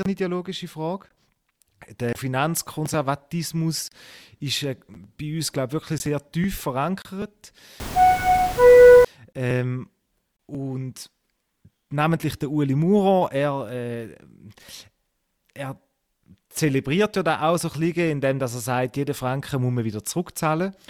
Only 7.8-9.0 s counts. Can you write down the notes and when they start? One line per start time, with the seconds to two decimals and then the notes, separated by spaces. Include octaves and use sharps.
7.94 F#5
8.56 B4